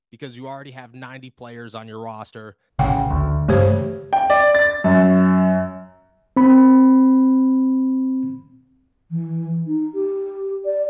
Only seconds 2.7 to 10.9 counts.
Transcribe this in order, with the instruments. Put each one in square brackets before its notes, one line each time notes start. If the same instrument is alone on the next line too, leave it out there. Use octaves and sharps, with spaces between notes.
[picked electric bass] A1 C#3 [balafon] F#5 G5
[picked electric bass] D2
[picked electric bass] G2 C#3 A3 [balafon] E3 G4 C5
[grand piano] G5
D5
A6
F#2
[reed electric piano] C4 B5
[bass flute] E3
D#4
G4
D5